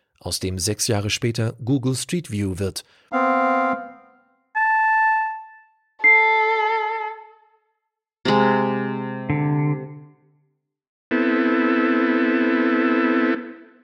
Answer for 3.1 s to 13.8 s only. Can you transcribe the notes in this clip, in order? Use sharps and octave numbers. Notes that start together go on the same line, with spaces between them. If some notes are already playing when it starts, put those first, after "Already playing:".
B3 C4 F5
A5
A4 C7
C3 G#3
D3
B3 C4 E4 A4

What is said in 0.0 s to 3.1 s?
aus dem sechs Jahre später Google Street View wird,